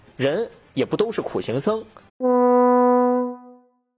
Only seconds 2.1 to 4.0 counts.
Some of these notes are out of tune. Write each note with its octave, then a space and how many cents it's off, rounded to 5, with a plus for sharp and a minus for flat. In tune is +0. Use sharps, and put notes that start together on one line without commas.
B3 +5